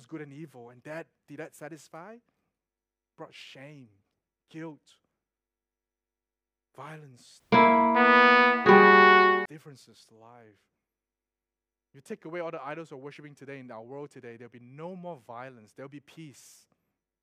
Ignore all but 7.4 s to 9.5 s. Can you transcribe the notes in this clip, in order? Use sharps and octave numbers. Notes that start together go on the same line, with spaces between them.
A#3 E4
B3
G3 F#4 G#4